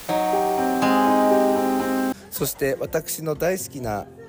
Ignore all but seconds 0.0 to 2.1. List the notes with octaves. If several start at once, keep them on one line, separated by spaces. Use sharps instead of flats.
F#3 D#4
G4
C4
G#3 C4
D#4
G4
C4
C4